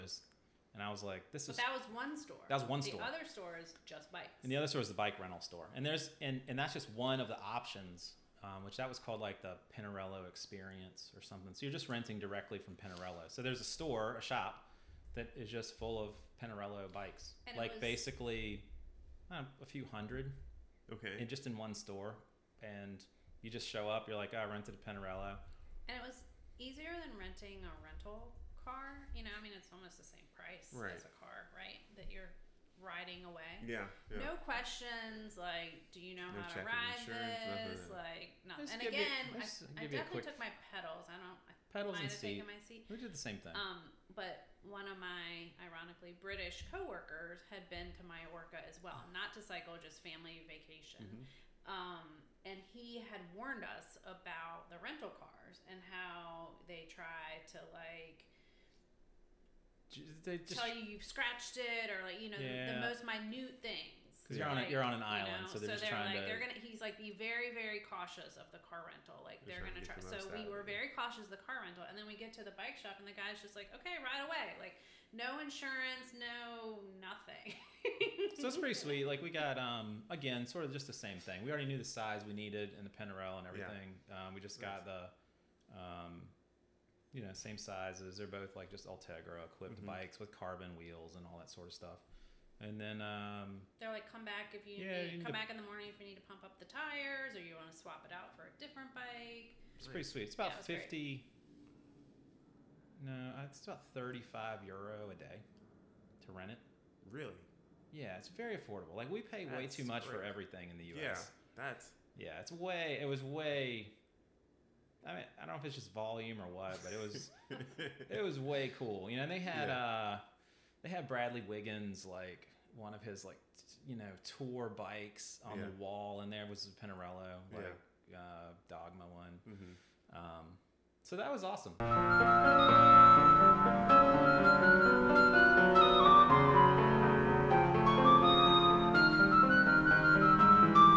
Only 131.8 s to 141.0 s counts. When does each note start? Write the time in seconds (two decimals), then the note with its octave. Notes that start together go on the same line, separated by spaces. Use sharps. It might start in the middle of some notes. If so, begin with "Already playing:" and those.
Already playing: A#2
131.91 E6
131.96 F3
132.09 F6
132.20 A#3
132.26 E6
132.44 C#4 F6
132.52 E6
132.59 D#6
132.66 A#2 E6
132.93 F3
133.17 D3
133.40 G3
133.66 A#3
133.89 C#4 E6
134.07 E6
134.14 D3
134.25 F6
134.38 G3
134.44 F6
134.61 F#3 F#6
134.79 F6
134.85 B3
135.09 D4
135.15 F6
135.33 F4 F#6
135.57 F#3
135.75 E6
135.81 B3 D#6
136.00 C#6
136.05 E2 D6
136.30 C#3 C6
136.54 F#3 B5
136.78 A3
137.03 E2
137.27 C#3
137.50 F3 G5
137.74 A3
137.86 C#6
137.98 C4
138.05 D6
138.22 F4 D#6
138.47 F3
138.70 A3
138.94 D#3 F6
139.12 F6
139.19 G3
139.31 E6
139.43 C4
139.49 F#6
139.67 D#3 F6
139.85 F#6
139.91 D#3
140.03 F6
140.15 G3
140.21 E6
140.39 G#2 E6
140.63 E3
140.75 D6